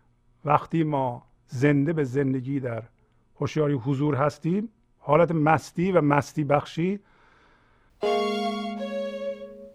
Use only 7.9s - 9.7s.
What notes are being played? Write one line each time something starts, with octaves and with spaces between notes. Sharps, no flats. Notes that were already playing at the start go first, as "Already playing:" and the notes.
G#3 A#3 F5 C#6
C#5